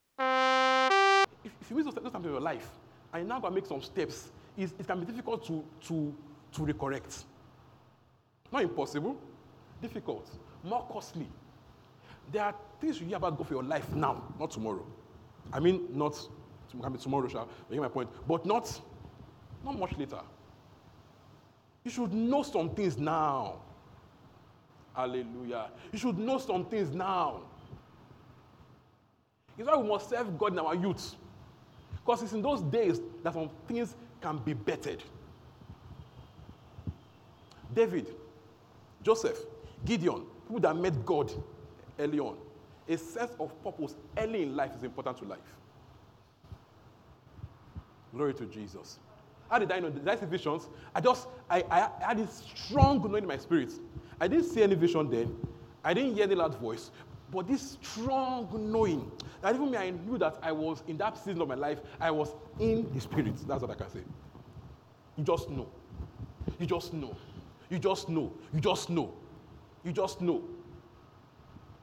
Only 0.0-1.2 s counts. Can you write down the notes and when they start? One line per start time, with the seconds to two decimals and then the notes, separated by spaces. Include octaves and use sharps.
0.20 C4
0.90 G4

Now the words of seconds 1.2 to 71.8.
if, if you miss those times in your life and you now go make some steps, it, can be difficult to, to, to recorrect. Not impossible, difficult, more costly. There are things you hear about God for your life now, not tomorrow. I mean, not can be tomorrow, shall you get my point? But not, not much later. You should know some things now. Hallelujah. You should know some things now. It's why we must serve God in our youth. Because it's in those days that some things can be bettered. David, Joseph, Gideon, people that met God early on. A sense of purpose early in life is important to life. Glory to Jesus. How did I know? Did I see visions? I just, I, I, I had this strong knowing in my spirit. I didn't see any vision then. I didn't hear any loud voice. But this strong knowing that even me, I knew that I was in that season of my life, I was in the spirit. That's what I can say. You just know. You just know. You just know. You just know. You just know.